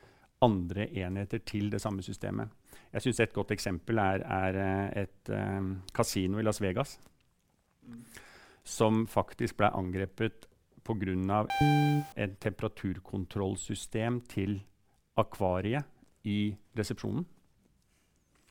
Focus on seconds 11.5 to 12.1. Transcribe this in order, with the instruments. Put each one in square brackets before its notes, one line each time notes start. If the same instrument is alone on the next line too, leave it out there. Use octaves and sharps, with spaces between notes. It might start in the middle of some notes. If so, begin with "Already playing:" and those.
Already playing: [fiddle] G5
[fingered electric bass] D3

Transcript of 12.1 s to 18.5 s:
et temperaturkontrollsystem til akvariet i resepsjonen.